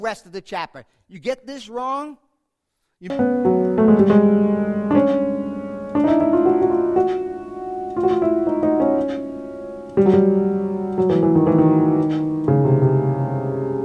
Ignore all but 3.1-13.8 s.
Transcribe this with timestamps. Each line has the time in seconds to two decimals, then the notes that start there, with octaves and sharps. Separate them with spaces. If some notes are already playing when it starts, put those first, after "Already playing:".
Already playing: C#4
3.19 B3
3.45 F#3
3.78 A3
3.88 G#3
3.99 G3
4.10 G#3
4.91 D4
4.95 C#4
5.95 D4
6.04 D#4
6.08 E4
6.20 E4
6.33 F4
6.45 F#4
6.62 F#4
6.70 F4
6.96 F#4
7.97 F4
8.03 F#4
8.11 F4
8.22 E4
8.47 D#4
8.63 D#4
8.80 C#4
9.97 G3
10.06 F#3
10.13 G3
10.98 F#3
11.10 E3
11.23 E3
11.35 D#3
11.47 E3
11.58 D#3
12.48 C#3
12.65 C3
12.82 C3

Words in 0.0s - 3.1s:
rest of the chapter. You get this wrong, you